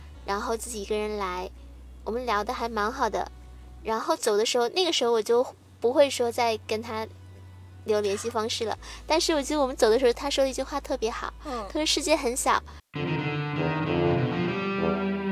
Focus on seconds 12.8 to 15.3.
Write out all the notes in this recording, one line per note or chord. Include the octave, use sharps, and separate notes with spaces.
F2 D3
D#3
D3
E2 D#3
D#3
F2 D3
C3
B2
F3
G#3
G3
E2